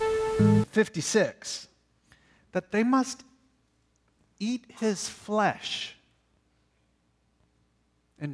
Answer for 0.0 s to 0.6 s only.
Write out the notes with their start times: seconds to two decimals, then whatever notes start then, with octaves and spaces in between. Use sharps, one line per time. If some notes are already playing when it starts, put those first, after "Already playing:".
Already playing: A4
0.39 A2 E3 G#3